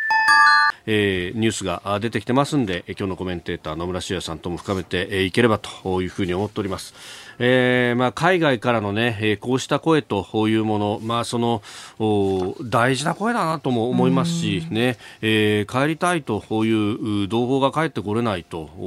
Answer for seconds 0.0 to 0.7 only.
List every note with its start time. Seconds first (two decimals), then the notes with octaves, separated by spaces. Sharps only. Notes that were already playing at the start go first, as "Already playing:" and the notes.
Already playing: A6
0.11 A5
0.28 D6 G#6
0.46 F#6